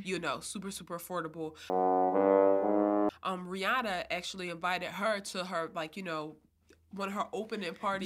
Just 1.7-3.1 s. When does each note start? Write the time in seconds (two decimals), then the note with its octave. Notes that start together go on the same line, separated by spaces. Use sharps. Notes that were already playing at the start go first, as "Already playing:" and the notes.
Already playing: F#2
2.12 G2
2.62 G#2